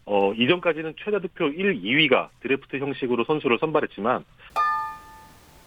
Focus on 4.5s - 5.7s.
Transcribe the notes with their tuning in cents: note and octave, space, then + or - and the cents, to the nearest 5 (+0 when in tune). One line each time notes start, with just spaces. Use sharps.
A5 +0 D#6 -45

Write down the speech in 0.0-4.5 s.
어, 이전까지는 최다 득표 1, 2위가 드래프트 형식으로 선수를 선발했지만